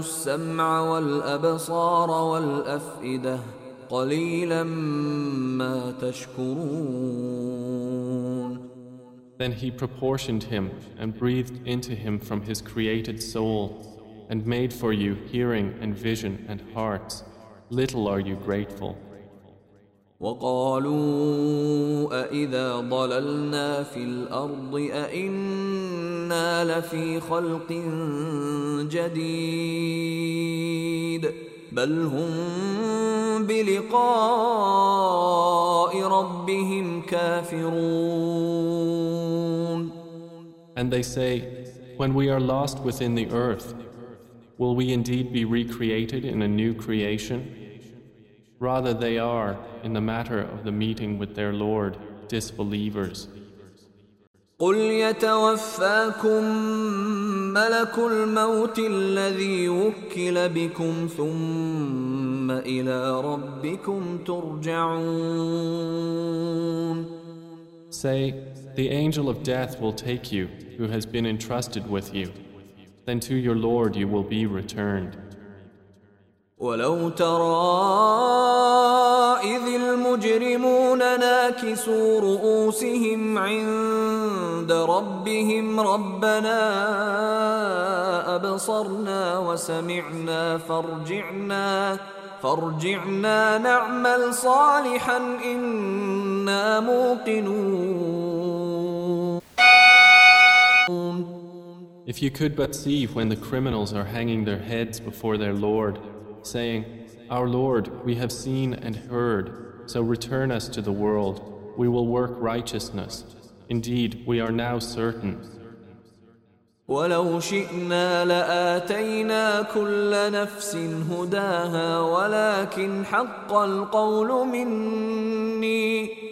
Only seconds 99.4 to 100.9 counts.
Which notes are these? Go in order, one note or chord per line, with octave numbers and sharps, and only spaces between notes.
F#5 D#6